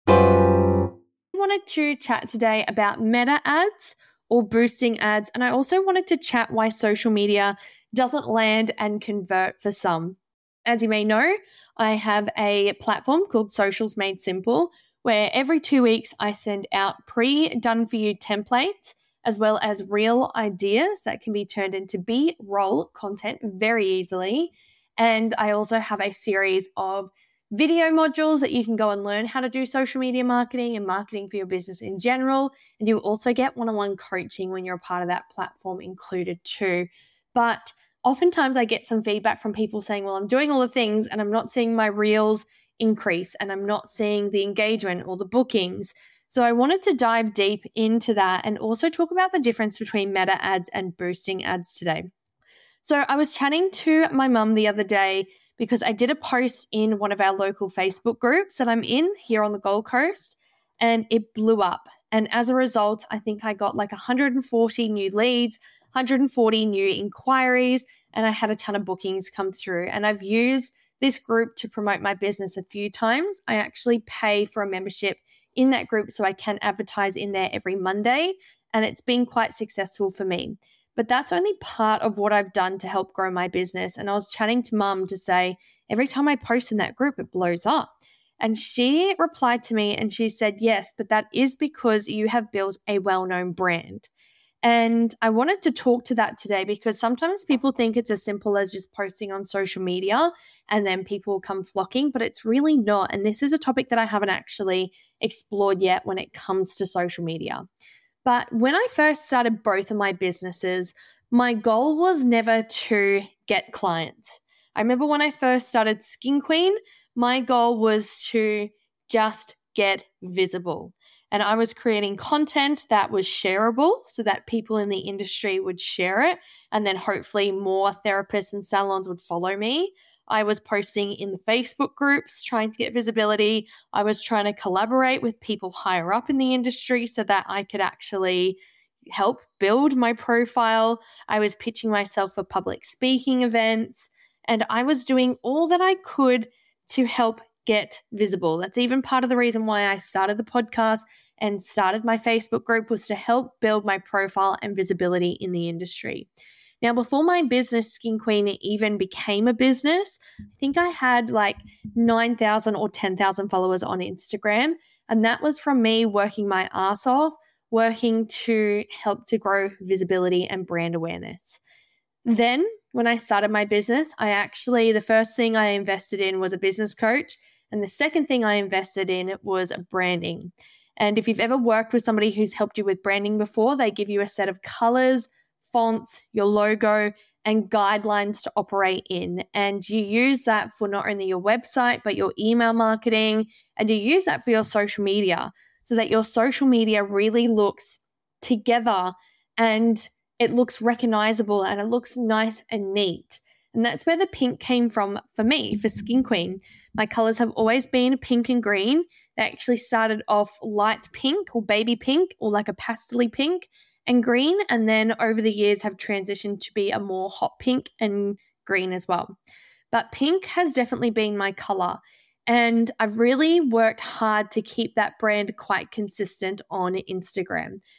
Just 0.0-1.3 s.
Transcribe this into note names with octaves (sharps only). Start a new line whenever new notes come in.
F#2 G3 F4 B4 C5